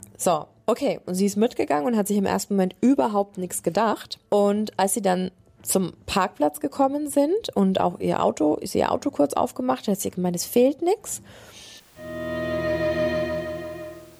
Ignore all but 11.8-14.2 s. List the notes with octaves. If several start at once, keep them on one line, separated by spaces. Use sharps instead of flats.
E2 B2 E4 F4 D#5